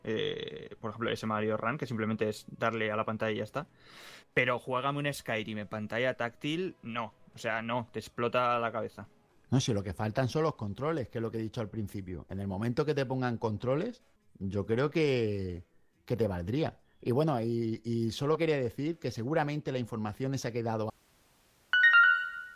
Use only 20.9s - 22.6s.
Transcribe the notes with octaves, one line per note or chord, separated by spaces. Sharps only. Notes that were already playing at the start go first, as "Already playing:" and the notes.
F#6
A#6
F6
F#6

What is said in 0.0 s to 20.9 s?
eh, por ejemplo, ese Mario Run, que simplemente es darle a la pantalla y ya está. Pero juégame un Skyrim en pantalla táctil, no. O sea, no, te explota la cabeza. No, si lo que faltan son los controles, que es lo que he dicho al principio. En el momento que te pongan controles, yo creo que, que te valdría. Y bueno, y, y solo quería decir que seguramente la información esa que he dado